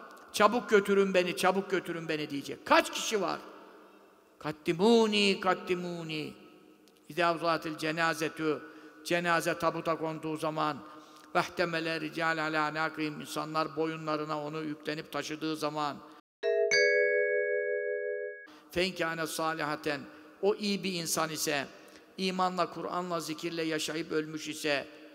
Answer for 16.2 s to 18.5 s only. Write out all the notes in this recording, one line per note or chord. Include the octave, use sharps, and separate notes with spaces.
G#4 A#4 E5
G#4 B4 D5 G#6 C#7